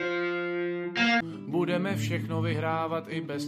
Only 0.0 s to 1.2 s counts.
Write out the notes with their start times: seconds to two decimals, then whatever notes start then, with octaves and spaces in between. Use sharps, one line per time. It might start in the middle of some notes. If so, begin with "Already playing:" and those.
Already playing: F3
0.97 A#3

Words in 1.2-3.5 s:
Budeme všechno vyhrávat i bez